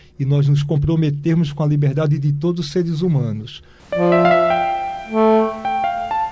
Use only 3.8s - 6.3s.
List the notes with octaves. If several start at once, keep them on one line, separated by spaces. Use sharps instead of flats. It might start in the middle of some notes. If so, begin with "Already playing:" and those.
F3 D5
E5
F5
E5
G5
A3
G5
F5
A5